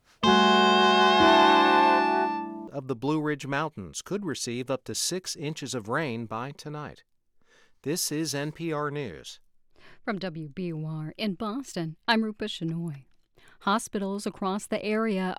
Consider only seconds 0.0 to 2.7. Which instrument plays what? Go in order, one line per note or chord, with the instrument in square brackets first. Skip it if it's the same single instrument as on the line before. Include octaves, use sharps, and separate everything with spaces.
[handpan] G3 A3 [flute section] F#4 E5 G#5 [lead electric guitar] C5
[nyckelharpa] D4 A5 [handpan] E4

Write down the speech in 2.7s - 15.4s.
of the Blue Ridge Mountains could receive up to six inches of rain by tonight. This is NPR News. From WBUR in Boston, I'm Rupa Shenoy. Hospitals across the area